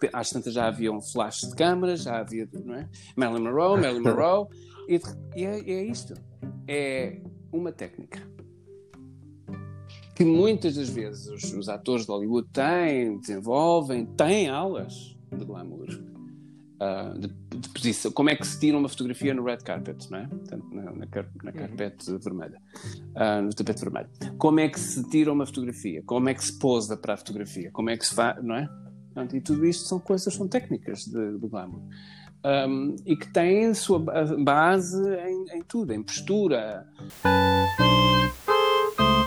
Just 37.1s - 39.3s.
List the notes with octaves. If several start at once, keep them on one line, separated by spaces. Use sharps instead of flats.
F#2 B4 G#5 A5
B1 D4 C5
G#4 A4 C5 C6
C#2 A3 C5 D#6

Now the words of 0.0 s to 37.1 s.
às tantas já havia um flash de câmaras, já havia, não é? Marilyn Monroe, Marilyn Monroe, e, e é, é isto, é uma técnica que muitas das vezes os, os atores de Hollywood têm, desenvolvem, têm aulas de glamour uh, de, de, posição. Como é que se tira uma fotografia no red carpet, não é? Portanto, na, na, na carpete uhum. vermelha, uh, no tapete vermelho. Como é que se tira uma fotografia? Como é que se posa para a fotografia? Como é que se faz, não é? Portanto, e tudo isto são coisas, são técnicas de, de glamour. Um, e que têm sua base em, em, tudo, em postura,